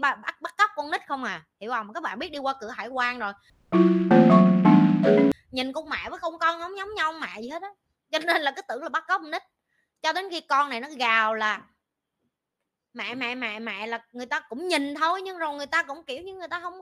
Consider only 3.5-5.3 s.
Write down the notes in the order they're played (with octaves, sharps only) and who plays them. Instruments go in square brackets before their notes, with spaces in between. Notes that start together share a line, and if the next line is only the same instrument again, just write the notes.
[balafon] F#3 E4 F4
E3 A3 A#3 C4 F4 C5
F#3 E5 C#6
E3 G3 A3 B3 D4 D#4
A3 G#4 B4 C#5 E5
C#4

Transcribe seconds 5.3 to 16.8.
nhìn con mẹ với con con không giống nhau, mẹ gì hết á. Cho nên là cứ tưởng là bắt cóc con nít. Cho đến khi con này nó gào là mẹ mẹ mẹ mẹ là người ta cũng nhìn thôi, nhưng rồi người ta cũng, kiểu như, người ta không